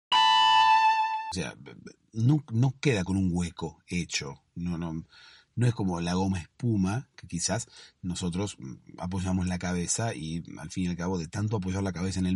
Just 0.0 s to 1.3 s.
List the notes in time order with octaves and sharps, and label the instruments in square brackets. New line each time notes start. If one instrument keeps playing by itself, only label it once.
[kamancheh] A5 [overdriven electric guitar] B5